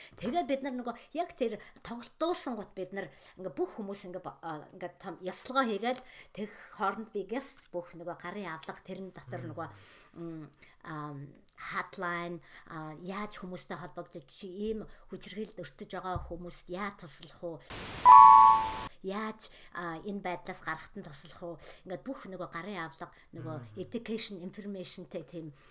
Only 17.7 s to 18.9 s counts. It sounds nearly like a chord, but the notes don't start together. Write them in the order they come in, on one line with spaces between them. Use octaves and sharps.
B5 A5 C#6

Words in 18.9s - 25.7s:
Яаж энэ байдлаас гарахт нь туслах уу? Ингээд бүх нөгөө гарын авлага нөгөө education informationтэй тийм